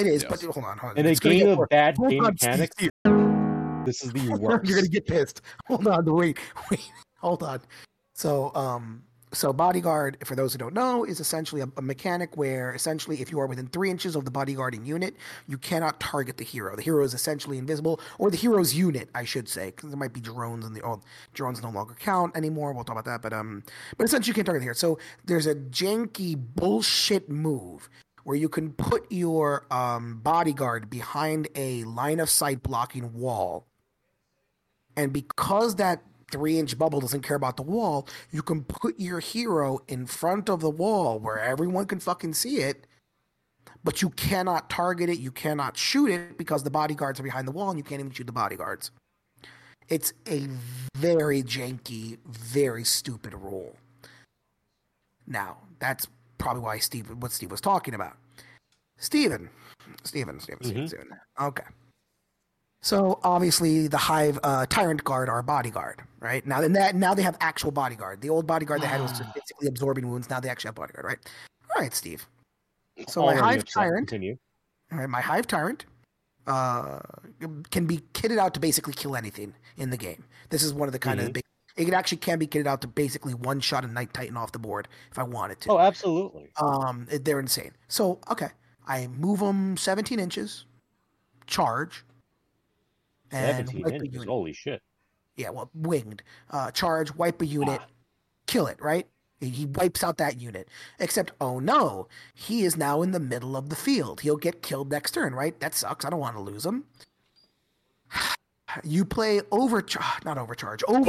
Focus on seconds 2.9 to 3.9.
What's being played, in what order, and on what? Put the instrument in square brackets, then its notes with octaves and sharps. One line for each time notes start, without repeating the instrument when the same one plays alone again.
[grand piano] D#2 D#3 B3 F#4 [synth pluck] G#3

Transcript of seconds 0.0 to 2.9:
It is. Yes. But hold on. Hold on. In a It's gonna game of worse. bad Hold game on, mechanics, Steve.